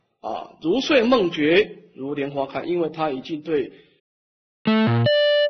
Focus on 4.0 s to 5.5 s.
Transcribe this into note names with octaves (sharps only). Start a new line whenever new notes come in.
A3
A#2
D5